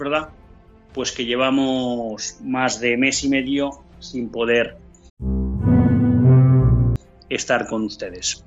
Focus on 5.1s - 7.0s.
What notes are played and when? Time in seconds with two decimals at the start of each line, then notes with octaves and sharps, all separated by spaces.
5.21 C2
5.59 F#1 F2 A2 B3
6.21 C3
6.59 A#1